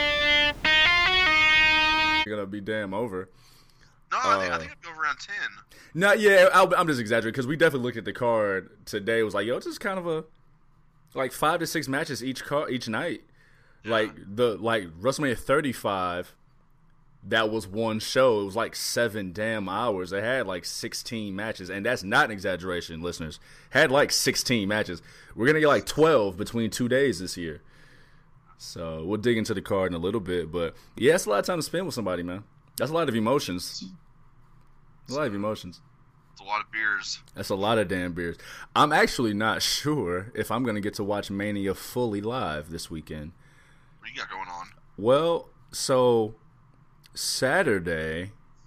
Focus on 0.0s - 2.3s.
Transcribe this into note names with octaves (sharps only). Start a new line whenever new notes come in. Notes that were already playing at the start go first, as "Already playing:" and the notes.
Already playing: D4
D#4
F4
F#4
D#4